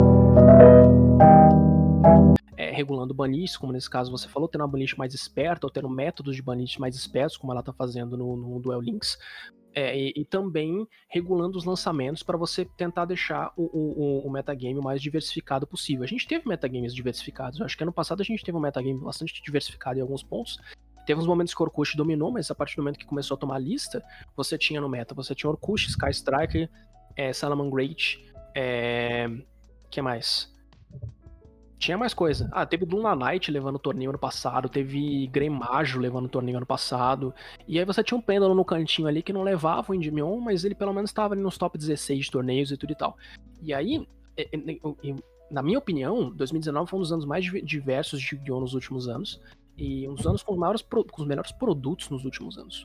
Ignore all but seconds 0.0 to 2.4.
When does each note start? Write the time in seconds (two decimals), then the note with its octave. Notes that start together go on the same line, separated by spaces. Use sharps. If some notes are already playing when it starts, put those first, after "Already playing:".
Already playing: E2 B2 G3
0.36 E2 B2 G3 D#5
0.48 E5
0.59 B4 D#5
1.20 E2 D#3 G3 D#5 G5
2.04 E2 D#3 G3 E5 G#5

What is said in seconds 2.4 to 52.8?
é, regulando banish, como nesse caso você falou, tendo uma banish mais esperta, ou tendo métodos de banish mais espertos, como ela está fazendo no, no Duel Links. É, e, e, também regulando os lançamentos para você tentar deixar o, o, o, metagame mais diversificado possível. A gente teve metagames diversificados. Eu acho que ano passado a gente teve um metagame bastante diversificado em alguns pontos. Teve uns momentos que o Orkut dominou, mas a partir do momento que começou a tomar lista, você tinha no meta, você tinha Orkut, Sky Striker, é, Salaman Great, é... que mais? Tinha mais coisa. Ah, teve Luna Knight levando torneio ano passado, teve Gremajo levando torneio ano passado. E aí você tinha um pêndulo no cantinho ali que não levava o Endymion, mas ele pelo menos estava ali nos top 16 de torneios e tudo e tal. E aí, é, é, na minha opinião, 2019 foi um dos anos mais diversos de Yu-Gi-Oh! nos últimos anos. E um dos anos com os, maiores, com os melhores produtos nos últimos anos.